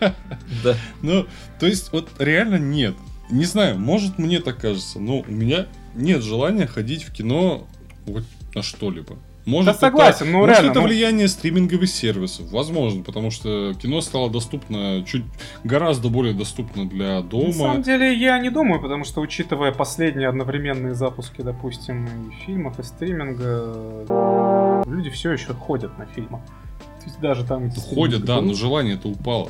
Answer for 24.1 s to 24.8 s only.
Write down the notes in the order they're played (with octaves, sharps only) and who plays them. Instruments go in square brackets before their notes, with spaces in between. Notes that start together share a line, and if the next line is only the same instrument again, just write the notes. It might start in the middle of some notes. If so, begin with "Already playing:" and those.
Already playing: [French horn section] A#2 G3 A#3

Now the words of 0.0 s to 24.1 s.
Да. Ну, то есть, вот реально нет. Не знаю, может мне так кажется, но у меня нет желания ходить в кино вот на что-либо. Может, Да это- согласен, ну может, реально, это ну- влияние стриминговых сервисов. Возможно, потому что кино стало доступно чуть гораздо более доступно для На самом дома. деле, я не думаю, потому что, учитывая последние одновременные запуски, допустим, и фильмов, и стриминга,